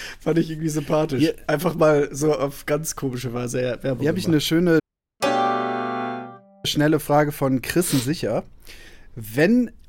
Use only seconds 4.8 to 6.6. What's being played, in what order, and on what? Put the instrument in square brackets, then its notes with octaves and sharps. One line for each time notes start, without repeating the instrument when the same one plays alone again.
[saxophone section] B2 A3 F5 [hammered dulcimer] G3 [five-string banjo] D4 C#5 G#5 [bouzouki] G4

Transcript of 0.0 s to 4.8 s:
fand ich irgendwie sympathisch. Hier- Einfach mal so auf ganz komische Weise ja, Werbung Hier habe ich eine schöne,